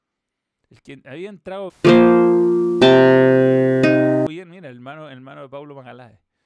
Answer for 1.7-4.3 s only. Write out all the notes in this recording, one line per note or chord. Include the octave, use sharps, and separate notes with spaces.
F3 A#3 C5
C3 G5 A5
D#4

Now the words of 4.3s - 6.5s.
bien, mira, el mano, el mano de Pablo Magaláes.